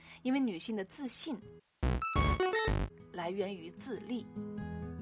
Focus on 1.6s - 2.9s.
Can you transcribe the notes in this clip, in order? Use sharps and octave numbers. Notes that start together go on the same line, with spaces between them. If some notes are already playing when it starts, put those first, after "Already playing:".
B1
E6
G#1 D2 C#6
F#4
A4 A#6
G1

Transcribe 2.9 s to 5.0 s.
来源于自立。